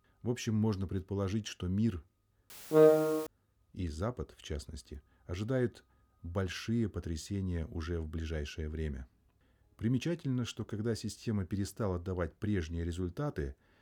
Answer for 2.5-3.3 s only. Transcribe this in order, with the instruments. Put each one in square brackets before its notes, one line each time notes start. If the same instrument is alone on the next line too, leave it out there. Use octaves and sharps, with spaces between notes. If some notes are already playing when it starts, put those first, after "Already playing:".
[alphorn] D#3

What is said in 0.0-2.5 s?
В общем, можно предположить, что мир